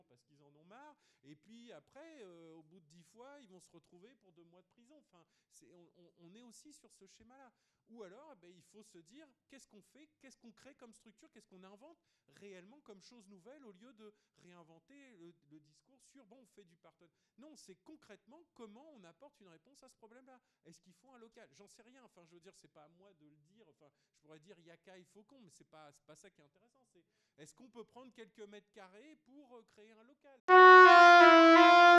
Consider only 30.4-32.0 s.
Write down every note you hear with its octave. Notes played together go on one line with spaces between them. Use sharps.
F#4
F4
E4
F4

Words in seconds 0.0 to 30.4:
parce qu'ils en ont marre, et puis après, au bout de dix fois, ils vont se retrouver pour deux mois de prison. Enfin, on, est aussi sur ce schéma-là. Ou alors, eh ben, il faut se dire, qu'est-ce qu'on fait Qu'est-ce qu'on crée comme structure Qu'est-ce qu'on invente réellement comme chose nouvelle au lieu de réinventer le, discours sur, bon, on fait du partenariat. Non, c'est concrètement comment on apporte une réponse à ce problème-là Est-ce qu'il faut un local? J'en sais rien. Enfin, je veux dire, c'est pas à moi de le dire. Enfin, je pourrais dire Yaka et Faucon, mais c'est pas pas ça qui est intéressant. C'est est-ce qu'on peut prendre quelques mètres carrés pour euh, créer un local?